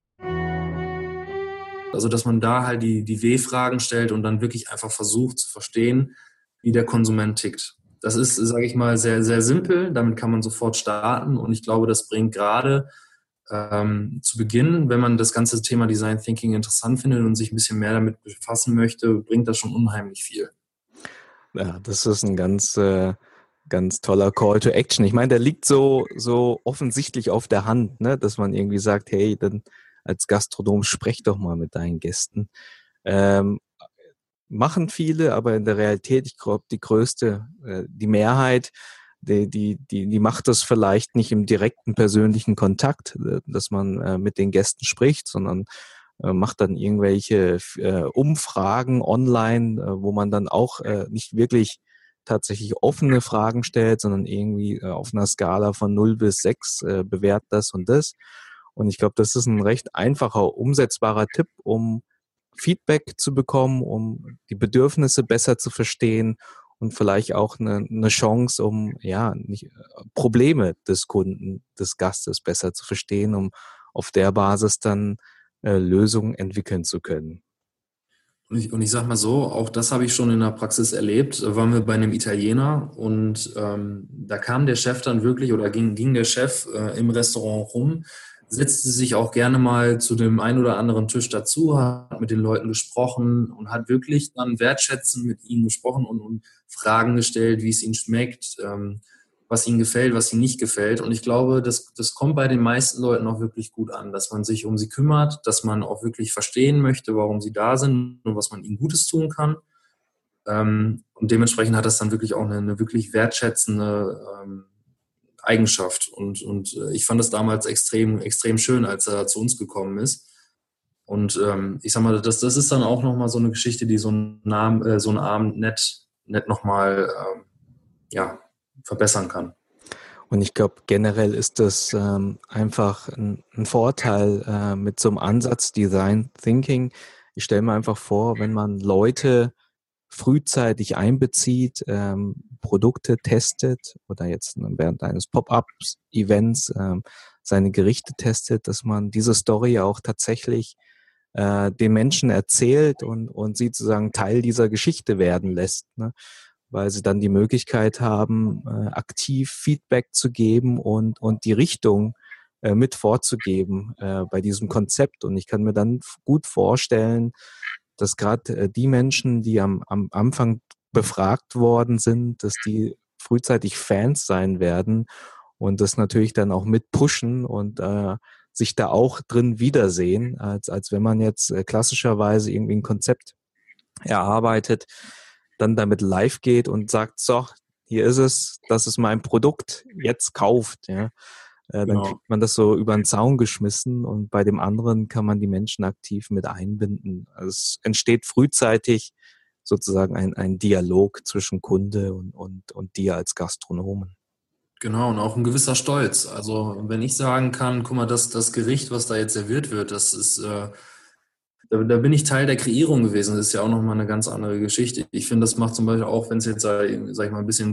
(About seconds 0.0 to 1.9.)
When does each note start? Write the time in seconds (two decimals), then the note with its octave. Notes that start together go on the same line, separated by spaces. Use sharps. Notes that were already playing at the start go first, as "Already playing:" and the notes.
0.24 E2 C#3 E3 F#4
0.75 F#4
1.27 G4